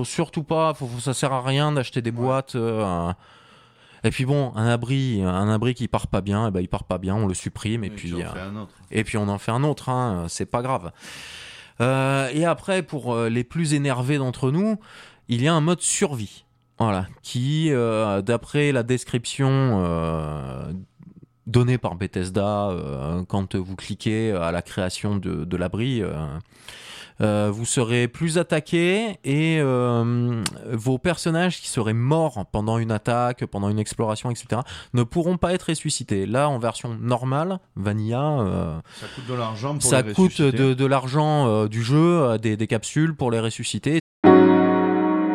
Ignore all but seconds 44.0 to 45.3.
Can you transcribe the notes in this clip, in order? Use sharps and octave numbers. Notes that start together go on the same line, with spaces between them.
G#2 F#3 C#4 F#4